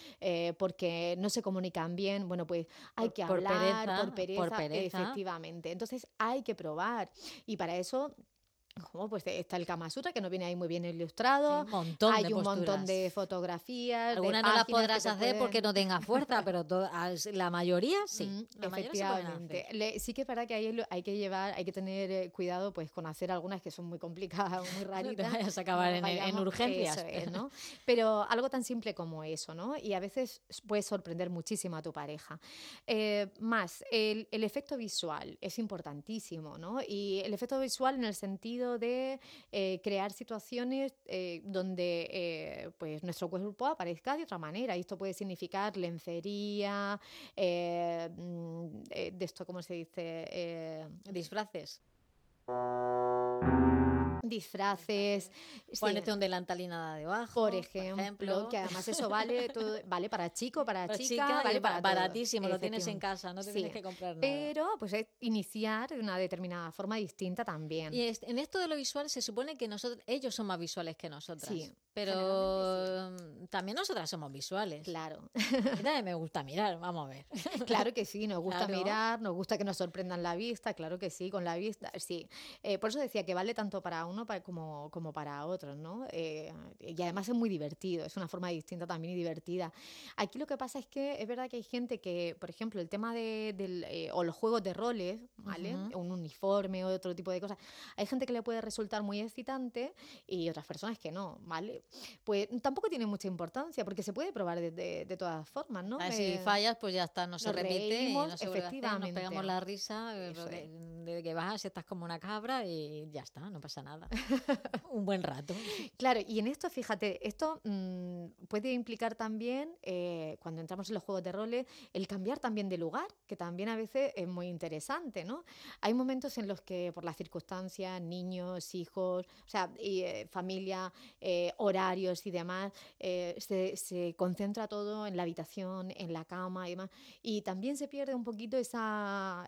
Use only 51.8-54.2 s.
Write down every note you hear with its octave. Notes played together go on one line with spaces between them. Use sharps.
B2
E2 C3